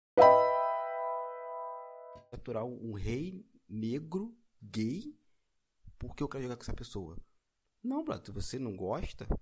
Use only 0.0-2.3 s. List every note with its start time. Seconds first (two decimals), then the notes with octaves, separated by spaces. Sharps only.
0.17 B4 D#5 E5 G5 B5